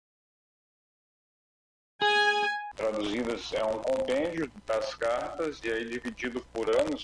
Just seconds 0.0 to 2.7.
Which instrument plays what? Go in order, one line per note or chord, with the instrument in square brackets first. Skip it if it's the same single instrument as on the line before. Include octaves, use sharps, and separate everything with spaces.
[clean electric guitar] G#4 [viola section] G#5